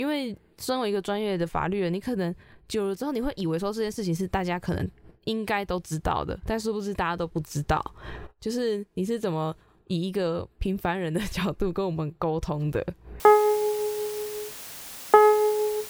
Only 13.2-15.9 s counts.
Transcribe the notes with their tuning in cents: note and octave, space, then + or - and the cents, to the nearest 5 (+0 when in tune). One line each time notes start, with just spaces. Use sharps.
G#4 +25
G#4 +35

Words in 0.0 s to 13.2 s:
因为身为一个专业的法律人，你可能久了之后，你会以为说这件事情是大家可能应该都知道的，但是不是大家都不知道？就是你是怎么以一个平凡人的角度跟我们沟通的？